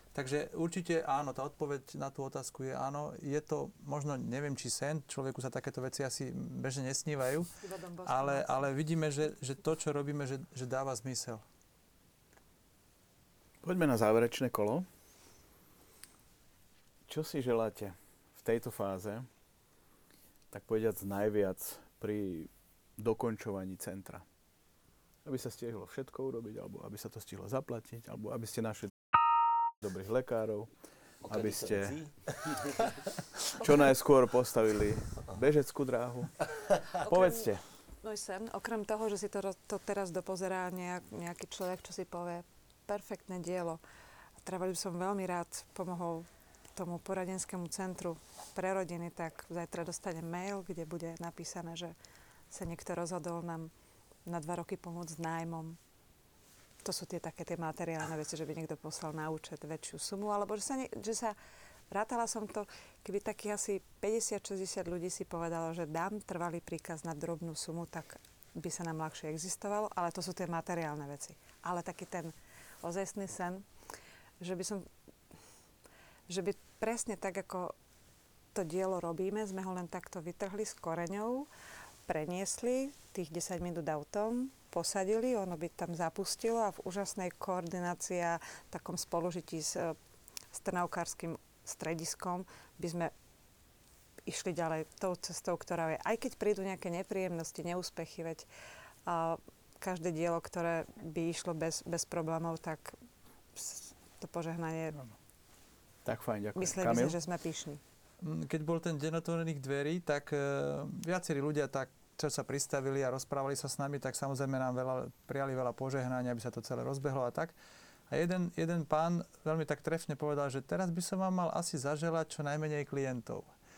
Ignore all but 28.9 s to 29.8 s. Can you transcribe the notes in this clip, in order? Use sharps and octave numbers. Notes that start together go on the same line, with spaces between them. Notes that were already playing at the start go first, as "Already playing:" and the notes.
A#5 D#6 E6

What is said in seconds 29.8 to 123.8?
dobrých lekárov, aby ste čo najskôr postavili bežeckú dráhu. Povedzte. Môj sen, okrem toho, že si to, to teraz dopozerá nejak, nejaký človek, čo si povie, perfektné dielo. A trvali by som veľmi rád pomohol tomu poradenskému centru pre rodiny, tak zajtra dostane mail, kde bude napísané, že sa niekto rozhodol nám na dva roky pomôcť s nájmom. To sú tie také tie materiálne veci, že by niekto poslal na účet väčšiu sumu, alebo že sa, nie, že sa Rátala som to, keby takých asi 50-60 ľudí si povedalo, že dám trvalý príkaz na drobnú sumu, tak by sa nám ľahšie existovalo, ale to sú tie materiálne veci. Ale taký ten ozajstný sen, že by som, že by presne tak, ako to dielo robíme, sme ho len takto vytrhli s koreňou, preniesli tých 10 minút autom, posadili, ono by tam zapustilo a v úžasnej koordinácii a takom spolužití s, e, s trnavkárským strediskom by sme išli ďalej tou cestou, ktorá je. Aj keď prídu nejaké nepríjemnosti, neúspechy, veď a, každé dielo, ktoré by išlo bez, bez problémov, tak to požehnanie, Tak fajn, ďakujem. mysleli Kamil? si, že sme pyšní. Mm, Keď bol ten deň otvorených dverí, tak e, viacerí ľudia tak čo sa pristavili a rozprávali sa s nami, tak samozrejme nám veľa, prijali veľa požehnania, aby sa to celé rozbehlo a tak. A jeden, jeden pán veľmi tak trefne povedal, že teraz by som vám mal asi zaželať čo najmenej klientov.